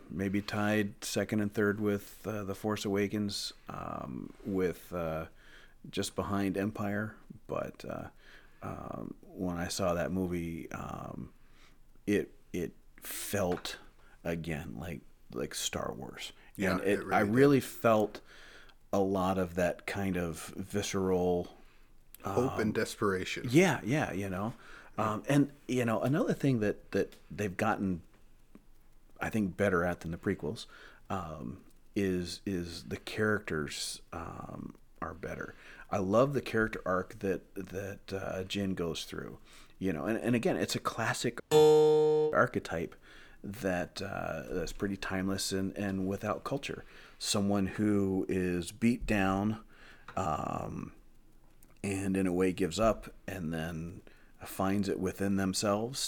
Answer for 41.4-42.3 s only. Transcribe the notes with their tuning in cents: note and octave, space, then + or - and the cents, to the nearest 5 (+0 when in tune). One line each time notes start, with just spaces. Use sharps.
D#3 -30 A5 -25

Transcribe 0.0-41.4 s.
maybe tied second and third with uh, The Force Awakens, um, with uh, just behind Empire. But uh, um, when I saw that movie, um, it it felt again like like Star Wars. Yeah, and it, it I really did. really felt a lot of that kind of visceral hope and desperation. Yeah, yeah, you know, um, and you know another thing that that they've gotten, I think, better at than the prequels, um, is is the characters um, are better. I love the character arc that that uh, Jyn goes through, you know, and, and again, it's a classic